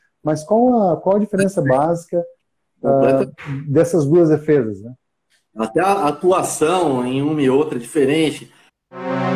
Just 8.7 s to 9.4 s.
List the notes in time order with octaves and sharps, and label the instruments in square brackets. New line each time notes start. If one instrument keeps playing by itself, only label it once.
[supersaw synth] C3 F#3 C4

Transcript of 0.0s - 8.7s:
Mas qual a, qual a diferença básica uh, dessas duas defesas, né? Até a atuação em uma e outra é diferente.